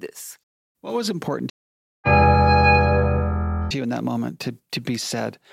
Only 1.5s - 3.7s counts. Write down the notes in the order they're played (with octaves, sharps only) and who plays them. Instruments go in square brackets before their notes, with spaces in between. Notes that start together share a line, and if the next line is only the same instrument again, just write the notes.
[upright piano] E1 [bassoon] G2 [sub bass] C3 [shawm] G#5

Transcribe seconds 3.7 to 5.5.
to you in that moment to, to be said?